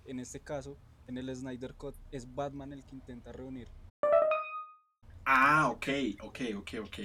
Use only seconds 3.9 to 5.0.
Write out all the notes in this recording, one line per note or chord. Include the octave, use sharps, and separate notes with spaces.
D5
E5
D#5
D#6